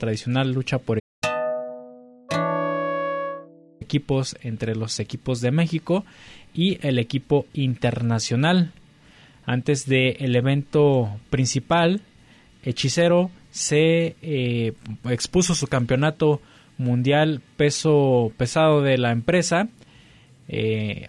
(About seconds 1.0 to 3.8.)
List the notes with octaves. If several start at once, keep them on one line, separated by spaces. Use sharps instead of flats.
B3 D#5 A5
E3 D4 C#5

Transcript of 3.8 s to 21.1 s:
equipos entre los equipos de México y el equipo internacional. Antes del evento principal, Hechicero se eh, expuso su campeonato mundial peso pesado de la empresa eh,